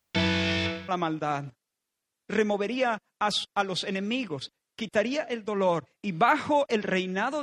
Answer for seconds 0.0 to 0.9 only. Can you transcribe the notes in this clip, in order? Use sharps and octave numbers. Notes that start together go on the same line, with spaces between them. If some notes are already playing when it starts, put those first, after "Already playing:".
F#2 E3 A4 B4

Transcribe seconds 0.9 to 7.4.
la maldad, removería a, a los enemigos, quitaría el dolor y bajo el reinado